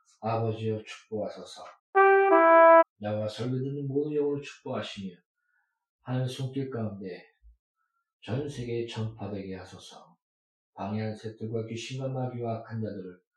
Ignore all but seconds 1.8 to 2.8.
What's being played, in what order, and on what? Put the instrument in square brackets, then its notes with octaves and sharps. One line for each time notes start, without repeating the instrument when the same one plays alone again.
[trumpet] G4
E4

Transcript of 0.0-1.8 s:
아버지여 축복하소서.